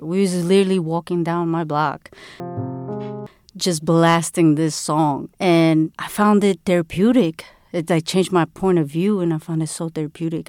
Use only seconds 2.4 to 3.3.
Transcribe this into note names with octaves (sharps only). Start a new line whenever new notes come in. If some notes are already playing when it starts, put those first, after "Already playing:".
Already playing: C3 F3
C3
G#3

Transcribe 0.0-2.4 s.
We was literally walking down my block,